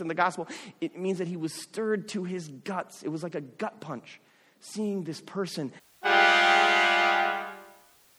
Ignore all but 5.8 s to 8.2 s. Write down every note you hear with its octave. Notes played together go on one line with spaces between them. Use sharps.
G3 G#3 F4 G4 G#4 F#5